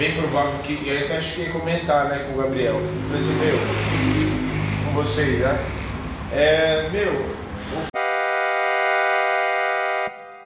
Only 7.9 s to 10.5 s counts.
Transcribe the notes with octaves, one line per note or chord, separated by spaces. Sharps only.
G4 B4 D#5 F5 F#5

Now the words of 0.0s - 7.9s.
bem provável que. Eu até acho que ia comentar né, com o Gabriel. Nesse meu, com vocês, né? É, meu, eu